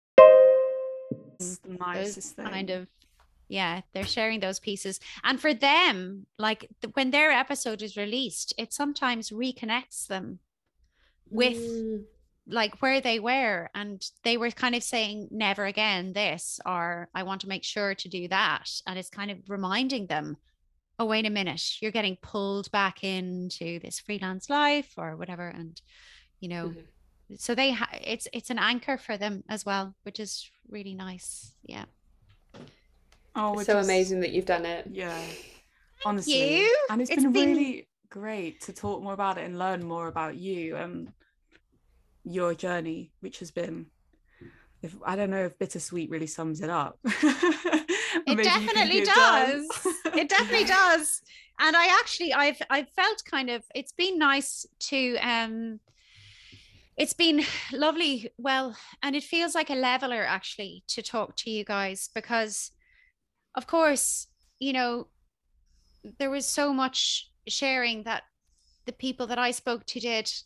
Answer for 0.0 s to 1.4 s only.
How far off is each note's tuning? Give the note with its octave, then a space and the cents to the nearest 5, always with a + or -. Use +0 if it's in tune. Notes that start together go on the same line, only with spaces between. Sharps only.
C5 +0 D#5 +0